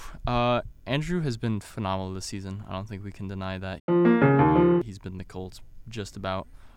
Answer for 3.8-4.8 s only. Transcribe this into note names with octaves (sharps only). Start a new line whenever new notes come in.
F3
A#3
C#3
D#2
F3